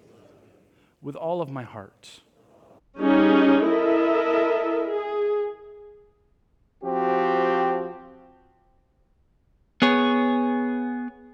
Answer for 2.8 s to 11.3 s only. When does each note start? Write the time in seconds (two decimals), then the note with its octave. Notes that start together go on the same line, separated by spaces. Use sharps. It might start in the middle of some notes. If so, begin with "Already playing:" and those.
2.98 G3 C#4 D#4 G4 G#4
3.67 E4 A4 A#4 D#5 E5
4.88 G#4
6.84 F3 C4 F#4 G4
9.82 B3 G#4 C#5